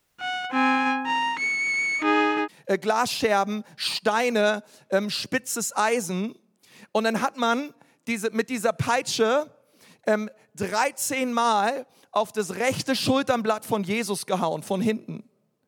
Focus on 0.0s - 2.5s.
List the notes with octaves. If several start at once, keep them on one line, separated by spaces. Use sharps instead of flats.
F#5
C4 G#5
A#5
C#7
D#4 G#4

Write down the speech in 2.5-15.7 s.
äh, Glasscherben, Steine, ähm, spitzes Eisen. Und dann hat man diese, mit dieser Peitsche ähm, 13 Mal auf das rechte Schulternblatt von Jesus gehauen, von hinten.